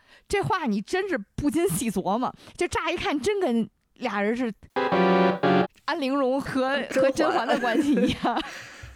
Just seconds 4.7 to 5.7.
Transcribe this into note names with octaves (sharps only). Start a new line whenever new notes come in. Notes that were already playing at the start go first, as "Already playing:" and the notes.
C4 G4 G#4 B4
F3 F#3 C#4 G4 B4 D5
C#3 F#3 D4 F4 G4 G#4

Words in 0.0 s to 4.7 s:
这话你真是不禁细琢磨，就乍一看真跟俩人是